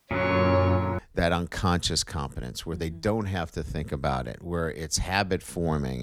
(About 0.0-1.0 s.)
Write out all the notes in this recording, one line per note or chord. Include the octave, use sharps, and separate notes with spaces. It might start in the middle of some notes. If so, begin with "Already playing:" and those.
F#2 A#2 D3 F#3 C#5